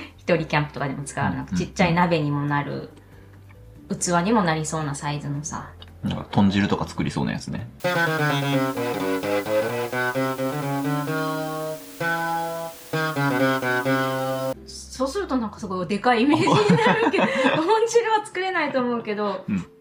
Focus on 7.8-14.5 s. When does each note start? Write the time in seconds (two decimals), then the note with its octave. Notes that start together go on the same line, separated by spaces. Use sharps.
7.84 F3
7.95 E3
8.07 D#3
8.19 D3
8.30 C#3
8.42 C#3
8.53 C3
8.77 A#2
8.94 G2
9.00 F#2
9.23 G2
9.46 G#2
9.62 A2
9.69 A#2
9.92 B2
10.15 C3
10.38 C3
10.52 D3
10.62 C#3
10.84 D3
11.07 D#3
12.00 E3
12.93 D#3
13.16 C#3
13.30 B2
13.39 C3
13.62 B2
13.85 C3